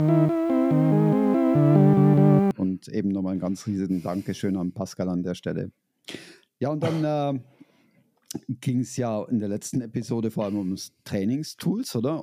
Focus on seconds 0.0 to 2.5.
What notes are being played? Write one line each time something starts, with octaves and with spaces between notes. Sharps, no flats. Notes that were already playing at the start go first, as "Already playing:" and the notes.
Already playing: D#3
E4
E4
C4
D#3
G#3
C4
E4
D3
G3
D3
G3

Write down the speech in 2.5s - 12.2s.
Und eben nochmal ein ganz riesigen Dankeschön an Pascal an der Stelle. Ja, und dann äh, ging es ja in der letzten Episode vor allem ums Trainingstools, oder?